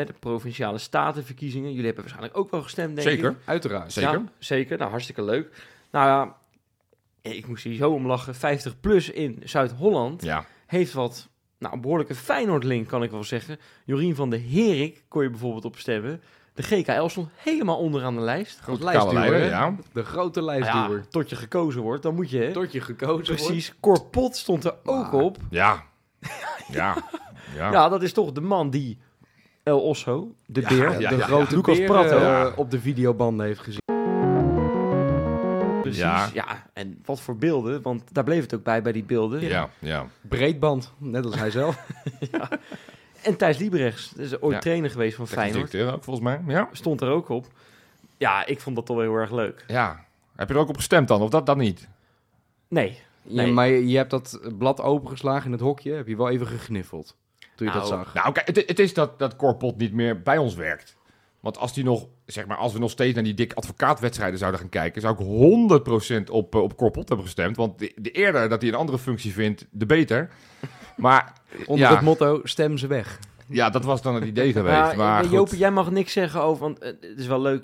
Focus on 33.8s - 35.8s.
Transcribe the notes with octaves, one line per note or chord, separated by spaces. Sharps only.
A#3 G#4
F#3
C#3 F#4
D#4
D#2 F4
A#3 B4
F#3
C#3 C#5
D#2
A#3
F#3
G#3 A#4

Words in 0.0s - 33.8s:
De provinciale statenverkiezingen. Jullie hebben waarschijnlijk ook wel gestemd, denk ik. zeker. Uiteraard. Zeker. Ja, zeker. Nou, hartstikke leuk. Nou ja, ik moest hier zo om lachen. 50 plus in Zuid-Holland Ja, heeft wat, nou, een behoorlijke Feyenoord-link, kan ik wel zeggen. Jorien van de Herik kon je bijvoorbeeld op stemmen. De GKL stond helemaal onderaan de lijst. Grote lijstduwer, ja. De grote Nou lijstduwer. ja, tot je gekozen wordt, dan moet je, hè? Tot je gekozen wordt. Precies. Corpot stond er ook Maar- op. Ja. Ja. Ja. Ja. dat is toch de man die El Osso, de Ja, beer, ja, de ja, grote Lucas beer, Prato. eh, Ja. op de videobanden heeft gezien.